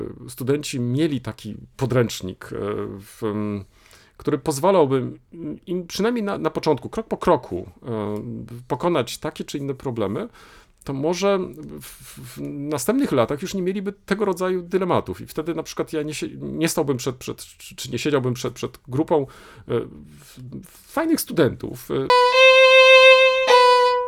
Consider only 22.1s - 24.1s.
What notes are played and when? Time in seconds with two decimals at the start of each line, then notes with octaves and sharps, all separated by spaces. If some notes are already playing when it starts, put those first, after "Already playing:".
Already playing: B4
22.34 C5
23.47 B4